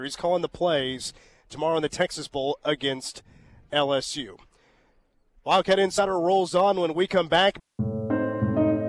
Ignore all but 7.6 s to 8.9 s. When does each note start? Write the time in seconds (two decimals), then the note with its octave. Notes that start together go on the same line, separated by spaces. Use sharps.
7.79 A2
8.10 C4 D#4 C5
8.42 A2
8.57 D#4 D#5
8.72 D#4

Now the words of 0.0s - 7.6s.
He's calling the plays tomorrow in the Texas Bowl against LSU. Wildcat Insider rolls on when we come back.